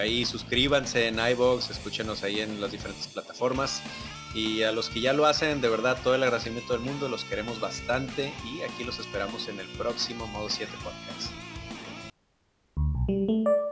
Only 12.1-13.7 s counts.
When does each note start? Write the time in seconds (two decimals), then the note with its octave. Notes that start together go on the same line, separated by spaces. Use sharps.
12.77 D2
12.95 B1
13.09 G3
13.28 A3
13.46 D5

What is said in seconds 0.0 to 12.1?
ahí suscríbanse en iBox, escúchenos ahí en las diferentes plataformas. Y a los que ya lo hacen, de verdad, todo el agradecimiento del mundo, los queremos bastante y aquí los esperamos en el próximo Modo 7 Podcast.